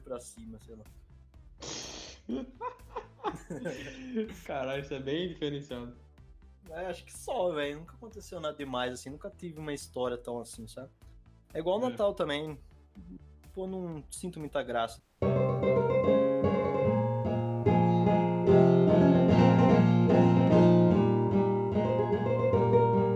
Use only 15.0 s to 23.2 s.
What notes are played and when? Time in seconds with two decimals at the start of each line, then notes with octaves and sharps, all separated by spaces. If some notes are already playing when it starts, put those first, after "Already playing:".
15.22 C3 G3 C#5
15.36 C5
15.49 C#5
15.62 C3 G3 C5
15.76 A#4
15.90 C5
16.03 C#3 G#3 C5
16.44 C#3 G#3 C#5
16.54 C5
16.64 C#5
16.74 C5
16.85 A#2 G#3
17.25 A#2 G#3
17.66 A#2 F3 G#3 G#4
18.06 A#2 F3 G#3 G#4
18.47 C3 F3 G#3 G4
18.87 C3 F3 G#3 D#4
19.01 C#4
19.15 C4
19.28 A#2 F3 G#3 A#3
19.38 C4
19.48 A#3
19.58 C4
19.68 A#2 F3 G#3 A#3
20.09 A#2 F3 G#3 C4
20.23 C4
20.36 C4
20.50 A#2 F3 G#3 D#4
20.91 A#2 G3
21.31 A#2 G3
21.72 A#2 G#3
21.85 C5
21.98 G#4
22.12 A#2 G#3 G#4
22.26 C5
22.39 C5
22.53 A#2 G3 A#4
22.73 A#4
22.93 A#2 G3